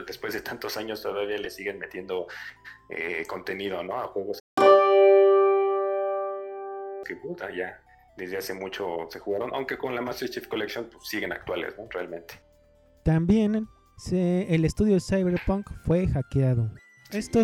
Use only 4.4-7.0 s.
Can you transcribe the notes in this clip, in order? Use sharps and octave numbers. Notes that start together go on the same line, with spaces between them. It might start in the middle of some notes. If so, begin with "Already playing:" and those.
G4 D5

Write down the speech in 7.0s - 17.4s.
que puta, ya desde hace mucho se jugaron, aunque con la Master Chief Collection pues, siguen actuales, ¿no? Realmente. También el estudio Cyberpunk fue hackeado. Esto